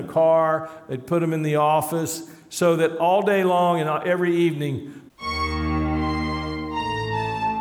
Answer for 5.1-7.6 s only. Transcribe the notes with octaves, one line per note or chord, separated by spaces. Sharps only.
D#2 D#3 A#3 C#6
C6
A1 A2 A3 A#5
A5